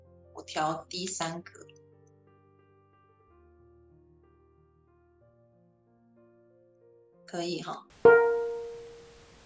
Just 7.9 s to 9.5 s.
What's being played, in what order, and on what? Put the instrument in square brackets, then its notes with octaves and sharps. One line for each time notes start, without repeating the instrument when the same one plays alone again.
[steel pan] A#4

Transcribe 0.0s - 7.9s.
我调低三格，可以哈。